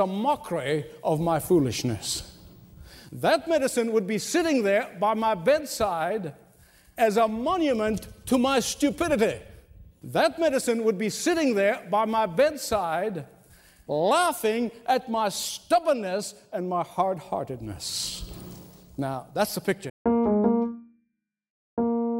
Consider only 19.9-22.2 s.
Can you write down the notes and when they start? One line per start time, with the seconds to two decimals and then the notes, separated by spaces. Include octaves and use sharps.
20.06 A#3
20.25 G#3
20.44 A#3
21.78 A#3